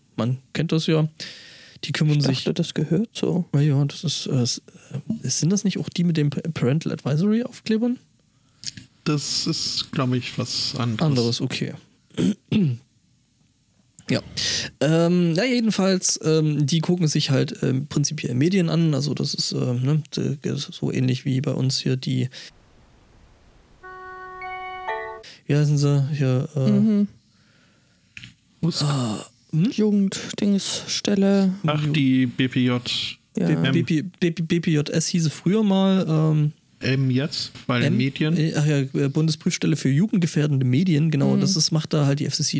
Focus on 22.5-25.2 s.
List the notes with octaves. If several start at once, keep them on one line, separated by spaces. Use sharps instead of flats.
F#4 F#6
F#5 C#7
A4 E5 A5 D6 A#6 B6